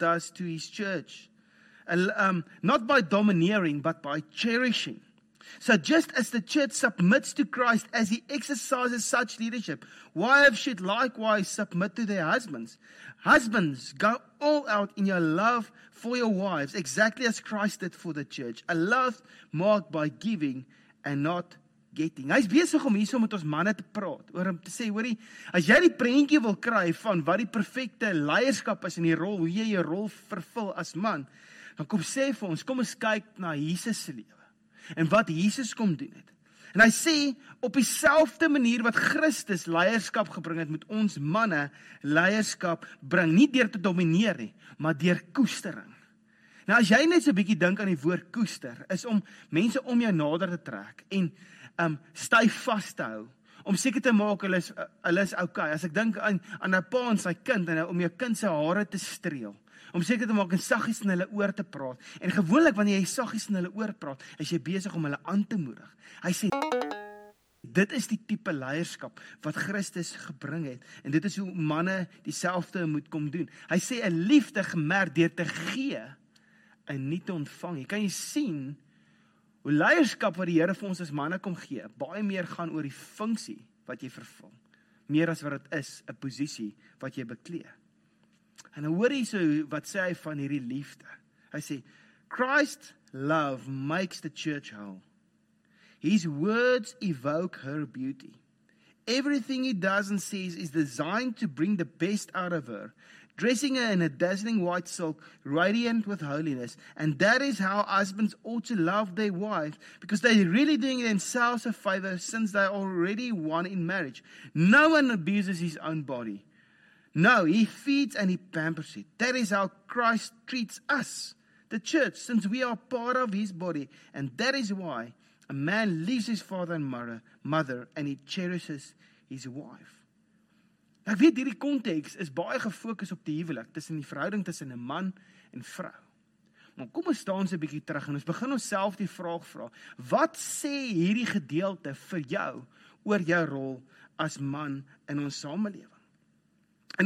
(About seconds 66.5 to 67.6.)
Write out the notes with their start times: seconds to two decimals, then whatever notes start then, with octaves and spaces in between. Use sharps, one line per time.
66.52 C#4
66.62 D#4
66.72 B3
66.81 D3
66.91 G#3